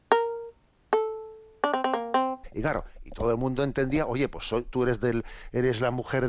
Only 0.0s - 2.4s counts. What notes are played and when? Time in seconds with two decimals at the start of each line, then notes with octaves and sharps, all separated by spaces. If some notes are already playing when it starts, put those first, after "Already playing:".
0.12 A#4
0.93 A4
1.64 D4
1.74 C4
1.84 C4
1.94 A#3
2.14 C4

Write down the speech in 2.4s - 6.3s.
Y claro y todo el mundo entendía oye pues tú eres del eres la mujer